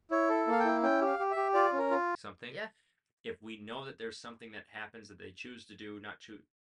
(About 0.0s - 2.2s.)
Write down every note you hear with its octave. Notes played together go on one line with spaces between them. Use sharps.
E4 C#5
A4
A#3 F5
G5
E4
C#4 G5
G4 F5
G4
E5
G4
F4 D5
C#4
A#4
F4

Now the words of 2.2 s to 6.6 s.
something. Yeah. If we know that there's something that happens that they choose to do, not choose,